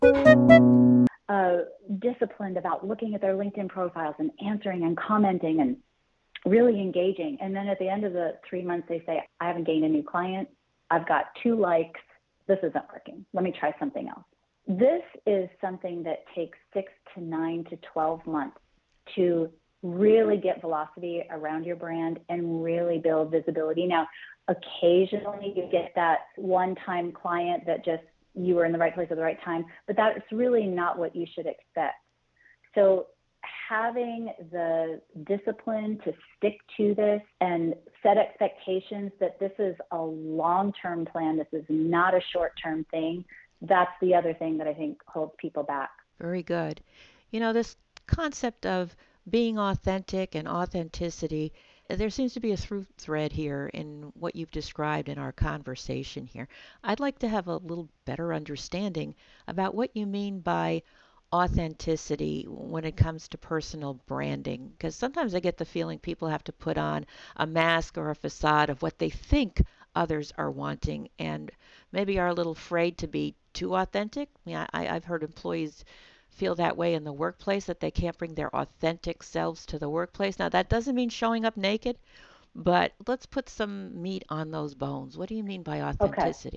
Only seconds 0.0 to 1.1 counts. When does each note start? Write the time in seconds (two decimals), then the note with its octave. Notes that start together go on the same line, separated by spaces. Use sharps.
0.02 C#4 B4
0.25 B2 D#5
0.48 B2 E5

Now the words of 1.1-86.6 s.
uh, disciplined about looking at their LinkedIn profiles and answering and commenting and really engaging. And then at the end of the three months, they say, I haven't gained a new client. I've got two likes. This isn't working. Let me try something else. This is something that takes six to nine to 12 months to really mm-hmm. get velocity around your brand and really build visibility. Now, occasionally you get that one time client that just you were in the right place at the right time, but that's really not what you should expect. So having the discipline to stick to this and set expectations that this is a long-term plan, this is not a short-term thing, that's the other thing that I think holds people back. Very good. You know, this concept of being authentic and authenticity there seems to be a through thread here in what you've described in our conversation here. I'd like to have a little better understanding about what you mean by authenticity when it comes to personal branding because sometimes I get the feeling people have to put on a mask or a facade of what they think others are wanting and maybe are a little afraid to be too authentic. I mean, I, I've heard employees feel that way in the workplace that they can't bring their authentic selves to the workplace. Now, that doesn't mean showing up naked, but let's put some meat on those bones. What do you mean by authenticity?